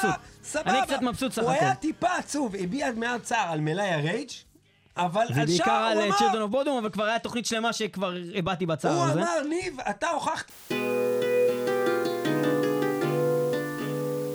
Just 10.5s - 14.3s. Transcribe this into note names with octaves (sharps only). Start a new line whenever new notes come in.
B2 G#3 B3 B4
B4
B2 G#3 B3
G4
F4
F4
D3 G#3 B3 D#4
D4
G#4
G4
D3 G#3 B3 F4
D4
D3 G#3 B3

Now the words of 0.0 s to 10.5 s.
"וואלה, סבבה." אני קצת מבסוט סך הוא היה הכל. טיפה עצוב, הביע מעט צער על מלאי הרייג', אבל על ובעיקר שאר על הוא אמר, אוף בודום, אבל כבר היה תוכנית שלמה שכבר הבעתי בצער הוא הזה. אמר, ניב, אתה הוכחת